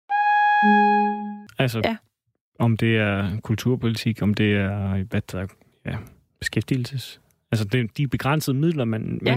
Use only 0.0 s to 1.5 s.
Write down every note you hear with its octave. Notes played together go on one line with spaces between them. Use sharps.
G#5
G#3